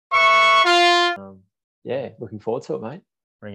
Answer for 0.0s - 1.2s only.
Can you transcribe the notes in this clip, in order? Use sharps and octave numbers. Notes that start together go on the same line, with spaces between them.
B4 E5 C#6
F4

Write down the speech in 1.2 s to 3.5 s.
um, yeah, looking forward to it, mate. Bring